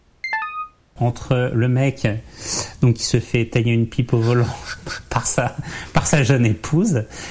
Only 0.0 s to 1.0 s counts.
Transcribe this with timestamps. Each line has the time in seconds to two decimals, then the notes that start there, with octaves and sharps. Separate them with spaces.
0.24 C7
0.33 A5
0.42 D#6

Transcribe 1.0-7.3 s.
entre le mec, donc qui se fait tailler une pipe au volant par sa, par sa jeune épouse,